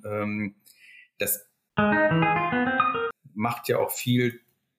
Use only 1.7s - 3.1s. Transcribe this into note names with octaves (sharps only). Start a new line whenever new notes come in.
G#3
D#4
E3
G#4
F4
B3
C4
D#6
A#4